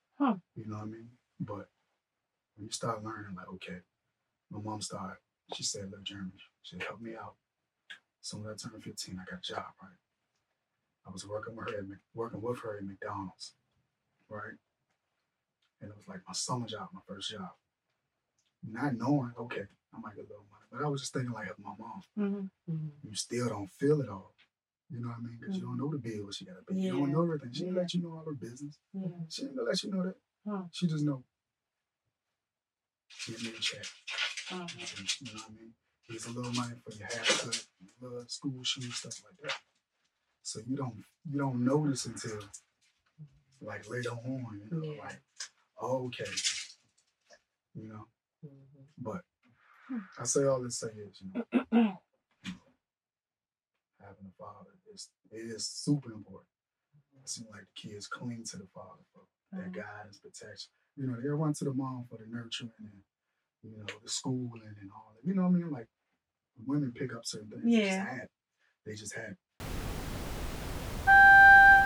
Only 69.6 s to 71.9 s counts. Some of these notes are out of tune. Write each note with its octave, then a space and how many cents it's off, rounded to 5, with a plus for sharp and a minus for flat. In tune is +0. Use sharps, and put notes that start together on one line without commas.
G5 +10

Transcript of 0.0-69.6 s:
Huh. You know what I mean? But when you start learning, like, okay, my mom started, she said, look, Jeremy, she helped me out. So when I turned 15, I got a job, right? I was working with her at working with her at McDonald's, right? And it was like my summer job, my first job. Not knowing, okay, I might get a little money, but I was just thinking like helping my mom. Mm-hmm. Mhm. You still don't feel it all. You know what I mean? Because you don't know the bills she got to pay. You don't know everything. She didn't let you know all her business. Yeah. She ain't gonna let you know that. Huh. She just know. Give me a check. Uh-huh. You know what I mean? Here's a little money for your haircut, little school shoes, stuff like that. So you don't you don't notice until like later on, you know, Yeah. like, oh, okay. You know, but Hmm. I say all this say is, you know, having a father is it is super important. It seems like the kids cling to the father for that Mhm. guidance, protection. You know, they're run to the mom for the nurturing and you know the schooling and all that. You know what I mean? Like women pick up certain things. They just Yeah. They just have.